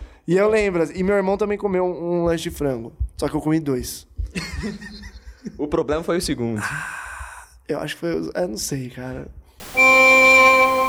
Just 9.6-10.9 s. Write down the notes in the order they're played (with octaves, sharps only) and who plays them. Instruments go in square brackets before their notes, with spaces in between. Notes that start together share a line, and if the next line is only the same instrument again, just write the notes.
[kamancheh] C4 C6 [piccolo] D7